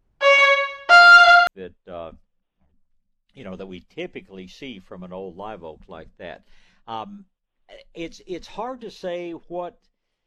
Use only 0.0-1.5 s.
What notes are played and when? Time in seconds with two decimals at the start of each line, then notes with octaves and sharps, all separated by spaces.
0.22 C#5
0.90 F5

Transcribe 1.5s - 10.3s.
that, uh, you know, that we typically see from an old live oak like that. Um, it's, it's hard to say what